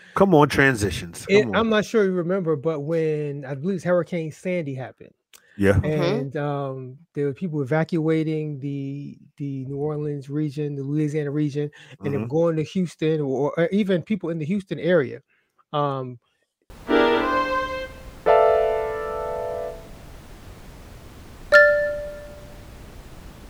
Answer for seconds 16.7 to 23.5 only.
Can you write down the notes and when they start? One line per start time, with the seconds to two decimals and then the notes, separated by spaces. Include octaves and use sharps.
16.88 B3 D4 E4 G4 G#4 A#4
17.24 C5
18.26 A4 B4 D5 E5 F5 A5
21.52 D5 F6 A6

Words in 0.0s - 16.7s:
Come on, transitions. Come it, on. I'm not sure you remember, but when I believe Hurricane Sandy happened, yeah. Mm-hmm. And um, there were people evacuating the the New Orleans region, the Louisiana region, and mm-hmm. then going to Houston or, or, even people in the Houston area. Um,